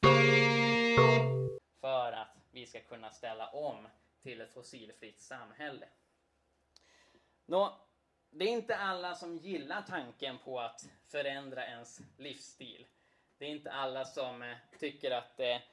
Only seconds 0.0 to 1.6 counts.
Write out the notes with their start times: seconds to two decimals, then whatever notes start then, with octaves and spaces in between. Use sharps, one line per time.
0.04 C#3 A#3 G4 C5
0.97 C3 G4 A4 B4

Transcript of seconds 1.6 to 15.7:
för att vi ska kunna ställa om till ett fossilfritt samhälle. Nå, det är inte alla som gillar tanken på att förändra ens livsstil. Det är inte alla som eh, tycker att eh,